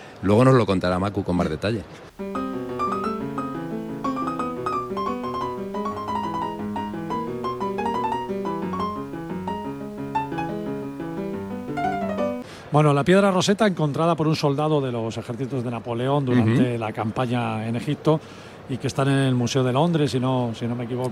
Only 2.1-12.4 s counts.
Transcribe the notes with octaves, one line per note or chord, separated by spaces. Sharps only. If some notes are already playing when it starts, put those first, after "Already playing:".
G3
C4 D#6
B2
B2
D6
G3 D#6
A3 E6
C#3
C4 D#6
E3
A3
C#3
C4 C#6
D6
E3
D#6
B3 D#6
B2
D#6
B2 D6
G3
C6
B3 C#6
B2 C6
C6
B2 B5
G3
G#3 B5
C#6
G#2
C6
G#2 B5
A#5
E3 B5
B5
G#3 A#5
G#2
G#2 A#5
E3
A#3 B5
B2
B2 C6
G3 B5
A#3 G#5
A#5
B2 B5
A5
B2 A#5
G3
E3 B5
F#2
C#6
G#3 C6
C#3
E3
F#2
G#3 A#5
C#3
G#3
C#3
C#3 A5
E3
G#5
G#3
C#3
C#3
E3
G3
G2
B3
D3
F5
G3 F#5
F5
G2 E5
D#5
B3 D5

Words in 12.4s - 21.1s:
Bueno, la piedra roseta encontrada por un soldado de los ejércitos de Napoleón durante la campaña en Egipto y que están en el Museo de Londres, si no, si no me equivoco.